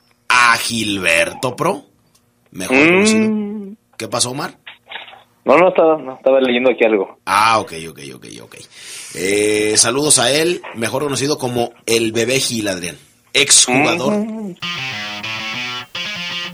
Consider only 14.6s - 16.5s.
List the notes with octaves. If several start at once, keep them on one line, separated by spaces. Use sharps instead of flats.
F3
C3
G#2
A2
A2
B2
F3
G#3
F3
F3